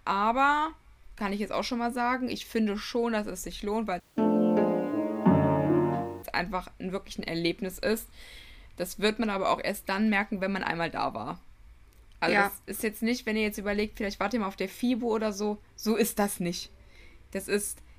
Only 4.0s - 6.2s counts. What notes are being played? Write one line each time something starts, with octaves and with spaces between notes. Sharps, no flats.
F3 A3 B3 D4
G#3
A2 D#4
F#2 D3
A#3 D4 F4